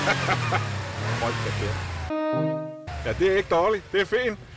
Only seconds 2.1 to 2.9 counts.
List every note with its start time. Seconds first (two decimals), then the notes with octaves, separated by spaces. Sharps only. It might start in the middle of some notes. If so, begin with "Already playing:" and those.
Already playing: D#4
2.33 C3 D#3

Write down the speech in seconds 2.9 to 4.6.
Ja, det er ikke dårligt. Det er fint.